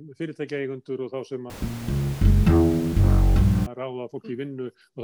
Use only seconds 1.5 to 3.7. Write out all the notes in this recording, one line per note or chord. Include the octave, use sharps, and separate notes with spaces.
A#2
C#2
F#1 G#3
E2 D#3
F#1
A#1 G2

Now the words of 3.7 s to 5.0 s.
að ráða fólki í vinnu og